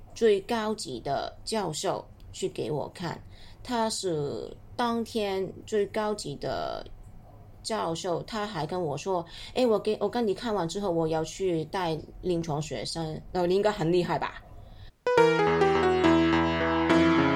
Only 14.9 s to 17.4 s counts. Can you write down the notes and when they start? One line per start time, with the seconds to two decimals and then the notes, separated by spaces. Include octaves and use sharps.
15.07 B4
15.17 E3 A#4
15.39 G#4
15.47 E2
15.61 G4
15.75 E2
15.83 F#4
16.04 E2 E4
16.32 E2
16.60 E3
16.89 F2 E4
17.18 C#3